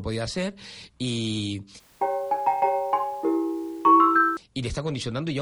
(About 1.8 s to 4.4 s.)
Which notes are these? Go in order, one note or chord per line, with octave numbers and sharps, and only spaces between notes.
G4 C#5 G5 A#5
G#5
G5 A#5
G4 C#5 G5 A#5
G#5 C6
E4 G4 A#4
E4 G4 A#4 A#5 C#6
C6 E6
E6 G6